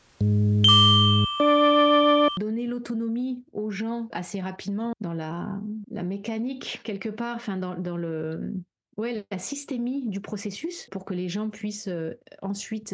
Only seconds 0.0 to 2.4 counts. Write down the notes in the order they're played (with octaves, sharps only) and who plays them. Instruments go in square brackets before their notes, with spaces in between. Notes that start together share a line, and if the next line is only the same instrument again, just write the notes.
[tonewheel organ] G#2
[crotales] D6 G7
[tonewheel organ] D4 D5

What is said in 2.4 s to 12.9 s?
donner l'autonomie aux gens assez rapidement dans la, mécanique, quelque part, enfin dans, le, ouais, la systémie du processus pour que les gens puissent euh, ensuite